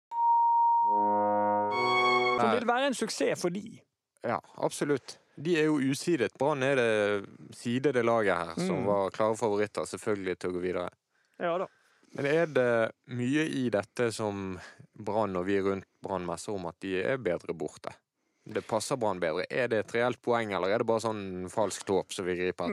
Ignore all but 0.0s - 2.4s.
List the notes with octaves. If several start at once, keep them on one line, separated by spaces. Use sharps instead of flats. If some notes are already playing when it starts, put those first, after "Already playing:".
A#5
G#2
B2 C#6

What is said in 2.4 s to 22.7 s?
Som vil være en suksess for de. Ja, absolutt. De er jo usidet. Brann er det sidede laget her, som mm. var klare favoritter selvfølgelig til å gå videre. Ja da. Men er det mye i dette som Brann og vi rundt Brann messer om at de er bedre borte? Det passer Brann bedre. Er det et reelt poeng, eller er det bare sånn falskt håp som vi griper